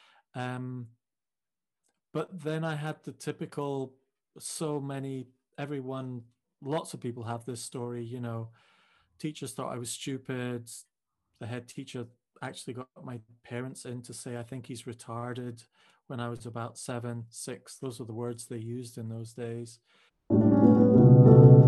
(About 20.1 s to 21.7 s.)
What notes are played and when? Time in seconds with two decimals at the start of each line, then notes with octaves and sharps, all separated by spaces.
20.30 A2 G3 D4
20.41 D4
20.52 C#4
20.62 A2 G3 B3
20.69 C#4
20.76 B3
20.93 C#2 B2 G3
21.25 C#2 B2 G3 A4
21.42 A4